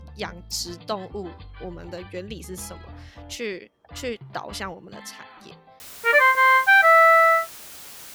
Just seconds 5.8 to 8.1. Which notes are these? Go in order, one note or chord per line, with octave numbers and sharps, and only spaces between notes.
A#4
D5
C5
C5
G5
E5